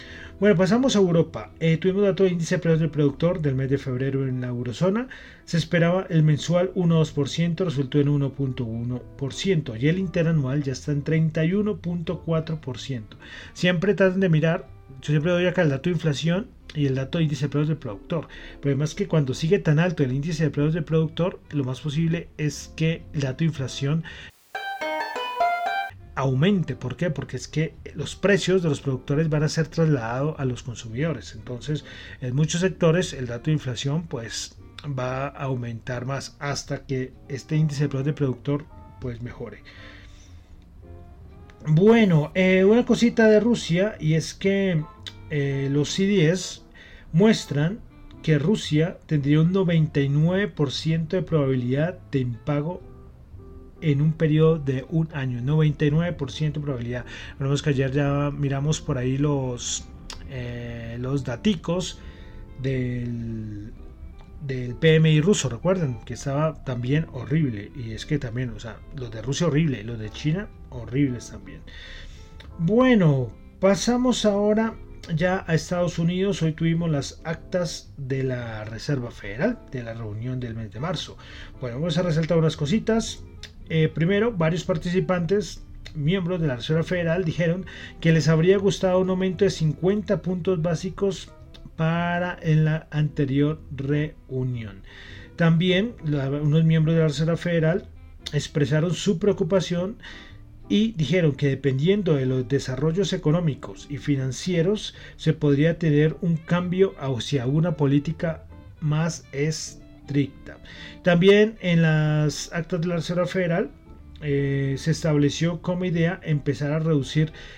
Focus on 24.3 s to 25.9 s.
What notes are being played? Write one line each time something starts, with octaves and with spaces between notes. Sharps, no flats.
G5
D#4
A5
B4
F5
G5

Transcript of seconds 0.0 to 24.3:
Bueno, pasamos a Europa. Eh, tuvimos dato de índice de precios del productor del mes de febrero en la eurozona. Se esperaba el mensual 1,2%, resultó en 1,1%. Y el interanual ya está en 31,4%. Siempre traten de mirar, yo siempre doy acá el dato de inflación y el dato de índice de precios del productor. Pero además que cuando sigue tan alto el índice de precios del productor, lo más posible es que el dato de inflación